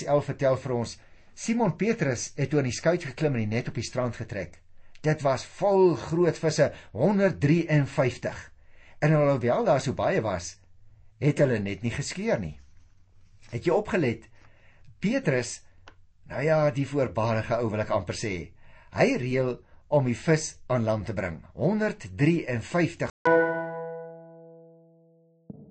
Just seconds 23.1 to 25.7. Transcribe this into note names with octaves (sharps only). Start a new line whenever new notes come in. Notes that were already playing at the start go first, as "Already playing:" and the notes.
E3 B4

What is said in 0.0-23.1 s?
11 vertel vir ons Simon Petrus het toe in die skuit geklim en die net op die strand getrek. Dit was vol groot visse, 153. En alhoewel daar so baie was, het hulle net nie geskeur nie. Het jy opgelet? Petrus, nou ja, die voorbarige ou wil ek amper sê, hy reël om die vis aan land te bring. 153